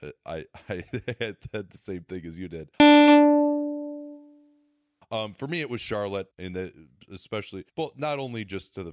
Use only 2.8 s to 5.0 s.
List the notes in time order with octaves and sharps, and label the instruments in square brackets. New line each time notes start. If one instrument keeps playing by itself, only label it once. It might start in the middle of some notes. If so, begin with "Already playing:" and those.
Already playing: [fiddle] D4